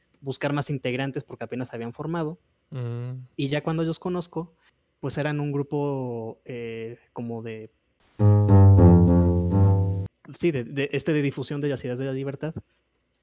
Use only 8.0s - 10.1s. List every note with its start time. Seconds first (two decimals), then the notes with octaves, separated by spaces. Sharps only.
8.20 G#2
8.49 G2
8.79 F2
9.08 F2
9.51 G2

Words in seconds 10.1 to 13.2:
sí, de, de- este de difusión de las ideas de la libertad.